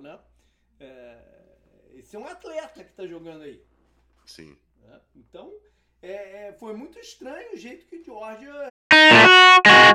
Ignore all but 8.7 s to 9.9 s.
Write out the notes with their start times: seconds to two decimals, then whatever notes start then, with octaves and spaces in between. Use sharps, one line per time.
8.92 D#4
9.11 A#2 A3
9.24 F#4
9.66 G#3 F#4